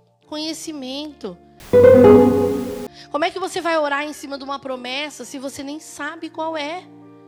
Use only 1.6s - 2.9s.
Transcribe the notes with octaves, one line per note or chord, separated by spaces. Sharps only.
B4
C5
B3
G#4
C#4